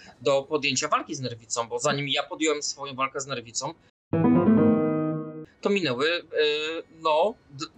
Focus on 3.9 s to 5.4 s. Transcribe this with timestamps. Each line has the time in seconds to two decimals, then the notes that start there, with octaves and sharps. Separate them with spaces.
4.13 E3
4.24 B3
4.35 F3
4.46 A3
4.57 D#3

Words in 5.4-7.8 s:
to minęły e, no,